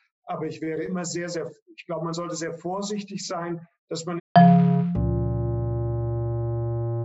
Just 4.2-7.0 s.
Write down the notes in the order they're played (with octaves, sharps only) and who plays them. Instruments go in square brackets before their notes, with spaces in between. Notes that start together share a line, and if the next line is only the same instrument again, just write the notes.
[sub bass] C#3 [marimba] F3
[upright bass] C#2 [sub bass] A#2